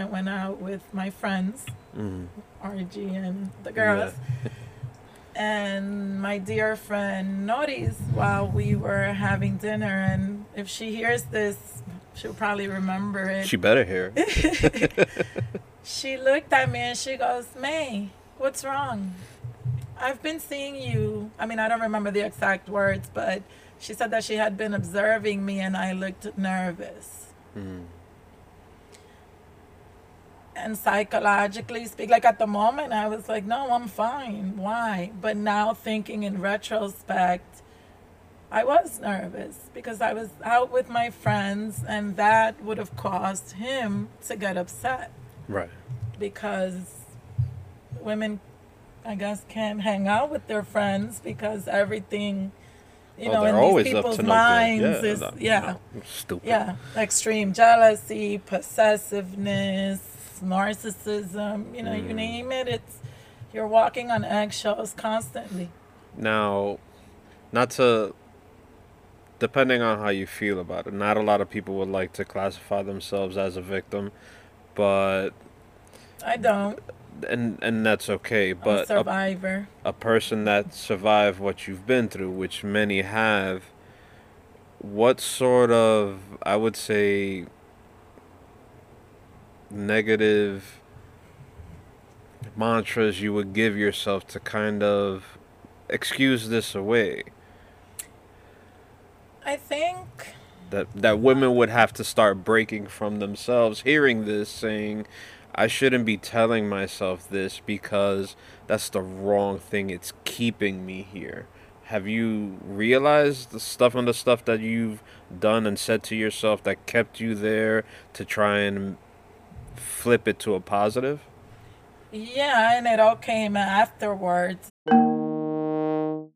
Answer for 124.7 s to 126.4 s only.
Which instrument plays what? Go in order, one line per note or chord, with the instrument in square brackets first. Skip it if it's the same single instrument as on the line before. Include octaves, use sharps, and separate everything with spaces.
[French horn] D#3 [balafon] A#3 A#4